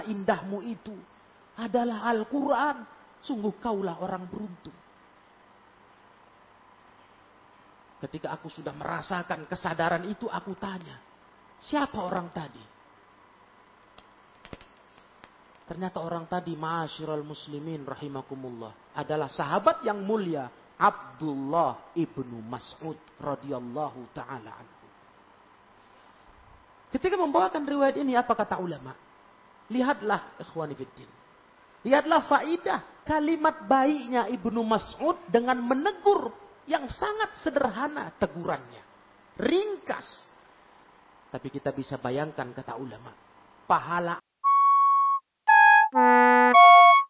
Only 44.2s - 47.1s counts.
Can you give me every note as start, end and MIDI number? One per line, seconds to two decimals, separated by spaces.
44.44 45.16 85
45.48 45.83 80
45.48 45.84 81
45.95 46.49 59
45.95 46.48 81
46.54 46.90 77
46.54 46.99 85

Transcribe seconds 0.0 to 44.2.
indahmu itu adalah Al-Quran. Sungguh kaulah orang beruntung. Ketika aku sudah merasakan kesadaran itu, aku tanya, siapa orang tadi? Ternyata orang tadi, ma'asyiral muslimin rahimakumullah, adalah sahabat yang mulia, Abdullah ibnu Mas'ud radhiyallahu taala anhu. Ketika membawakan riwayat ini, apa kata ulama? Lihatlah ikhwani fiddin. Lihatlah faidah kalimat baiknya Ibnu Mas'ud dengan menegur yang sangat sederhana tegurannya. Ringkas. Tapi kita bisa bayangkan kata ulama. Pahala